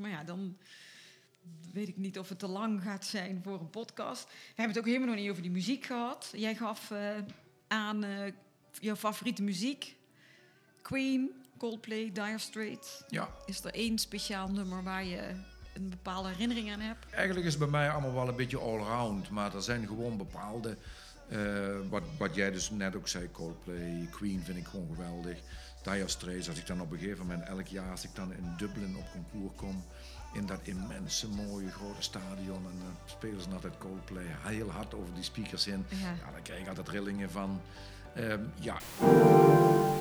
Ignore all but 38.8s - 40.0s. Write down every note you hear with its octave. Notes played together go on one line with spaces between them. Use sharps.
D3 E3 G3 A#3 B3 F4 G5